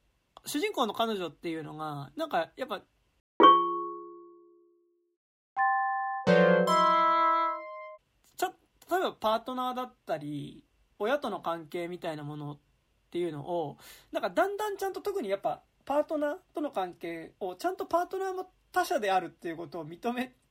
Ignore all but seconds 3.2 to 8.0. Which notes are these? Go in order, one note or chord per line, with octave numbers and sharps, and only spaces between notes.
F4 G#4 C#6
G5 C6 A6
F3 F#3 A4 B4 C5 D5
E4 D#5 C6